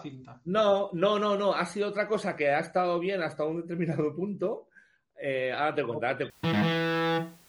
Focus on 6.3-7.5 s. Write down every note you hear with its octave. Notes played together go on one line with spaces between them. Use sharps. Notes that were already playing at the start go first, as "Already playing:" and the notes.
E3
G#2
E3